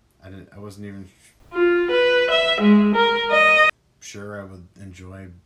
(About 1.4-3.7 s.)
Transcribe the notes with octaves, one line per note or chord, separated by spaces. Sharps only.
F4
B4
E5
G#3
A#4
D#5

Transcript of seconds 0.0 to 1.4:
I didn't. I wasn't even